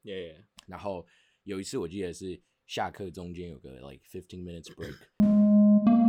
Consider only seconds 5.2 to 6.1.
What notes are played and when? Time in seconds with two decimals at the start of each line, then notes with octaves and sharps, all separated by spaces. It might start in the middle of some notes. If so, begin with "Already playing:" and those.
Already playing: G#3
5.87 A#3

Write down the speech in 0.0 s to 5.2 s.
耶，然后有一次我记得是 下课中间有个 like fifteen minutes break，